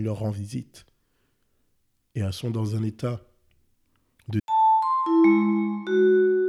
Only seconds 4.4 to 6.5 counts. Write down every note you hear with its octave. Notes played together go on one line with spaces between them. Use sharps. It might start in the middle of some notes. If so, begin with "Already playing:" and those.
A5
C6
E4
G#3
F#4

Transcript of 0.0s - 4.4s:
ne leur rend visite. Et elles sont dans un état de